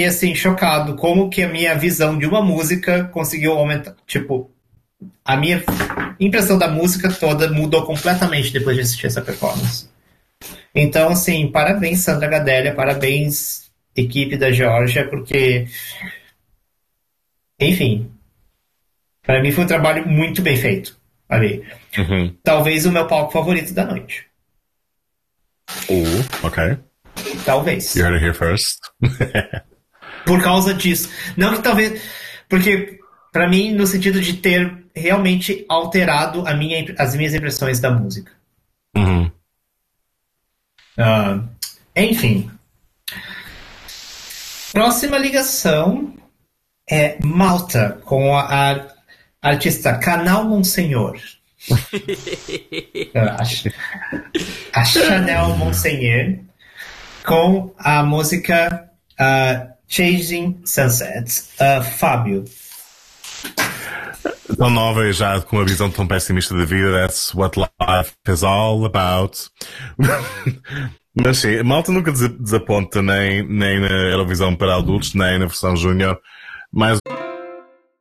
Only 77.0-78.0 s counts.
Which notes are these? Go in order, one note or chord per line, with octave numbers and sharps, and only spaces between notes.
B3 C4 E4 F4 C5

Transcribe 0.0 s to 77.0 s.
assim, chocado como que a minha visão de uma música conseguiu aumentar. Tipo, a minha impressão da música toda mudou completamente depois de assistir essa performance. Então, assim, parabéns, Sandra Gadelha, parabéns, equipe da Georgia, porque. Enfim. Para mim foi um trabalho muito bem feito ali. Uhum. Talvez o meu palco favorito da noite. Oh, ok. Talvez. You heard it here first. Por causa disso. Não que talvez. Porque, para mim, no sentido de ter realmente alterado a minha, as minhas impressões da música. Uhum. Uh, enfim. Próxima ligação é Malta, com a, a artista Canal Monsenhor. a Chanel Monseigneur com a música uh, Chasing Sunsets. Uh, Fábio. Tão nova e já com uma visão tão pessimista da vida, that's what life is all about. Mas sim, malta nunca desaponta nem, nem na Eurovisão para adultos, nem na versão júnior. Mais